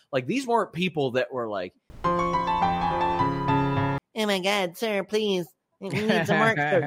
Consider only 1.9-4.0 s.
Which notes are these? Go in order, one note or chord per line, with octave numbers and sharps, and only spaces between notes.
F3 C6
C#6
F3 B5
A5
F2 G5
G#5
F3
A5
C#3 B5
C#3 A5
C#3